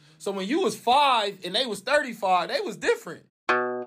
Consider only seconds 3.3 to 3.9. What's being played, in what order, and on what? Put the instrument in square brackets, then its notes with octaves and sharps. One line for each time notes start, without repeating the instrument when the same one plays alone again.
[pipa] B2